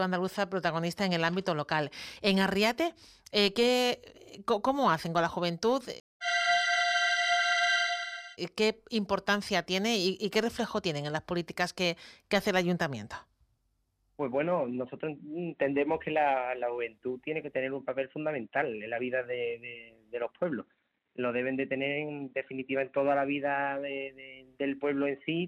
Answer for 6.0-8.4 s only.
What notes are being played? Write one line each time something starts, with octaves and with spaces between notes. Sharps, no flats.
F5 G6 B6